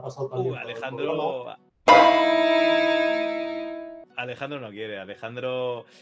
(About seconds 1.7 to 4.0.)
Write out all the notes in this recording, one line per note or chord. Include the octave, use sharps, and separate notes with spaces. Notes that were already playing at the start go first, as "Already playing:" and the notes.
D#4 E4 F5 B5